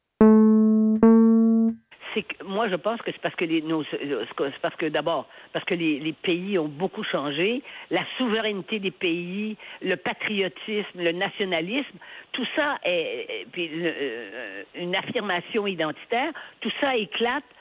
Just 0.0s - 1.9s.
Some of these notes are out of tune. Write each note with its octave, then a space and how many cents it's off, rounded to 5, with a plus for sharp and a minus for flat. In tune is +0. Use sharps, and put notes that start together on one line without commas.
A3 -20
A3 +45